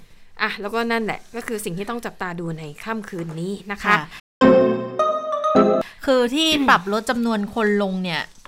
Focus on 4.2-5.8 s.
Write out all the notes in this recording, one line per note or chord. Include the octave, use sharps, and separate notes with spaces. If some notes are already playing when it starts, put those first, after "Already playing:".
B2 F#3 A3 C4 C5
D#5
D5
D#5
F3 G#3 C4 E5